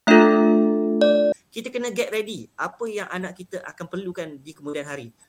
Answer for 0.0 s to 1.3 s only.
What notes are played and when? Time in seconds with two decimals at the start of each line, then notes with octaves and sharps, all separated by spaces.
0.07 A3 D4 F4 A4 E5
1.01 D5